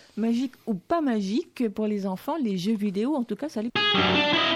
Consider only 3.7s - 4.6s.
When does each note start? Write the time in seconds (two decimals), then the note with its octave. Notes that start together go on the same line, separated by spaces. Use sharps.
3.76 G#4
3.95 F#2 G3
4.14 D4
4.33 E4 D#5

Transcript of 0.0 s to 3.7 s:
Magique ou pas magique, pour les enfants, les jeux vidéo, en tout cas, ça les